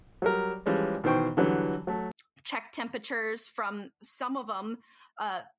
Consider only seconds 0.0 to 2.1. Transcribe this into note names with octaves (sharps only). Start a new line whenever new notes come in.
F#3 G3 A#4
E3 F3 G3 G#3 C#4
B2 D#3 E3 C5 G5 C#6
D3 E3 F#3 G3
F#3 A3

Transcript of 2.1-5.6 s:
check temperatures from some of them uh,